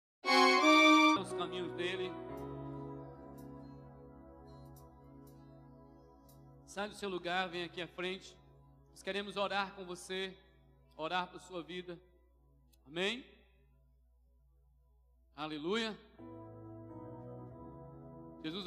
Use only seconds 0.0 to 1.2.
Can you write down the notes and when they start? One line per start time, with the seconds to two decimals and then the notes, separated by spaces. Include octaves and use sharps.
0.28 C4 F#4 G#5 C6 C#6 C#7
0.60 D#4 D6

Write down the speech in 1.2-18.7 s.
aos caminhos dele. Sai do seu lugar, vem aqui à frente. Nós queremos orar com você, orar por sua vida. Amém? Aleluia. Jesus,